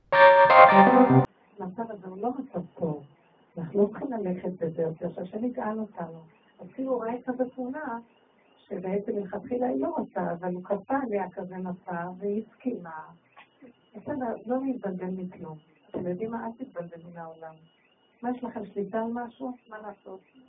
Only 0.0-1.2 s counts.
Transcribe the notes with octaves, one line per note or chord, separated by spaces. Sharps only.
C#5 A#5 D6 G6 A6
C5 D#5 F5 G5 C6 C#6
G3 G5 A#5 D6 A6
B3 C4
C3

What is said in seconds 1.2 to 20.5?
המצב הזה הוא לא מצב טוב. אנחנו לא צריכים ללכת בזה יותר, שהשם יגאל אותנו. אפילו ראה כזה תמונה, שבעצם מלכתחילה היא לא רוצה, אבל הוא כפה עליה כזה מסע, והיא הסכימה. בסדר, לא להתבלבל מכלום. אתם יודעים מה? אל תתבלבלו מהעולם. מה יש לכם שליטה על משהו? מה לעשות?